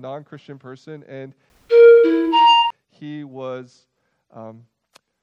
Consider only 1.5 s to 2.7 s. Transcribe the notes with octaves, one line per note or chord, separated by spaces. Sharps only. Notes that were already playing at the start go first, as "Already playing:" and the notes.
A#4
E4
A#5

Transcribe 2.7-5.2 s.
he was um,